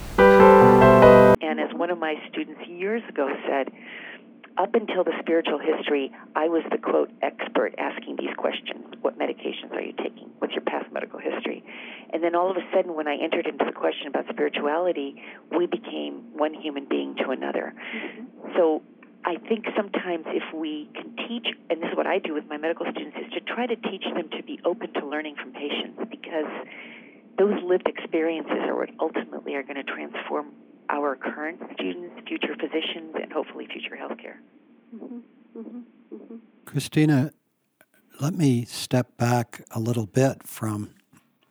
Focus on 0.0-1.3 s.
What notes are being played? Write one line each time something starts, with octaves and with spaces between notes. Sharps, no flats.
G3 G4 B4
G3 A4 C5
B2
B2 C5 E5
G3 B4 D#5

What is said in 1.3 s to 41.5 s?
And as one of my students years ago said, up until the spiritual history, I was the quote expert asking these questions. What medications are you taking? What's your past medical history? And then all of a sudden, when I entered into the question about spirituality, we became one human being to another. Mm-hmm. So I think sometimes if we can teach, and this is what I do with my medical students, is to try to teach them to be open to learning from patients because those lived experiences are what ultimately are going to transform our current students, future physicians, and hopefully future healthcare. Mm-hmm. Mm-hmm. Mm-hmm. Christina, let me step back a little bit from